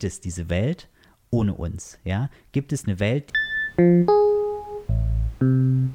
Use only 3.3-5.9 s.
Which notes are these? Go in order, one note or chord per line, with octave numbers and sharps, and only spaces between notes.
A6
F3
G#4
A1
C3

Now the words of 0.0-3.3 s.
es diese Welt ohne uns? Ja? Gibt es eine Welt,